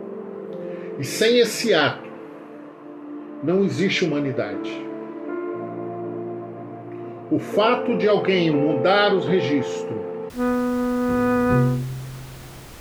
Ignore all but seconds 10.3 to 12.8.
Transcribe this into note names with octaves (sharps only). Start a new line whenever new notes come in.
B3
A1 D2
C3 F4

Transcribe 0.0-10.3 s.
E sem esse ato, não existe humanidade. O fato de alguém mudar os registros